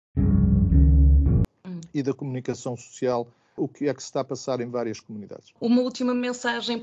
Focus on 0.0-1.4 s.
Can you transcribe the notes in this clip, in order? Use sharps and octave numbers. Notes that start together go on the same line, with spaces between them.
F1 C2 G2 C#3
C#2 D#3 C#4
G1 F2 A#2 C#3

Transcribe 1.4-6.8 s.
hum. e da comunicação social o que é que se está a passar em várias comunidades. Uma última mensagem